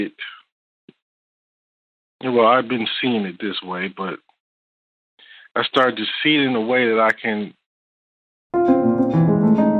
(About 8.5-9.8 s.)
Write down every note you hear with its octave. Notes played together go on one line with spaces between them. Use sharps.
F4
C4
A#2
C4
E3
G#3
A3
D#4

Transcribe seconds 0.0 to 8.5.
it well, I've been seeing it this way, but I started to see it in a way that I can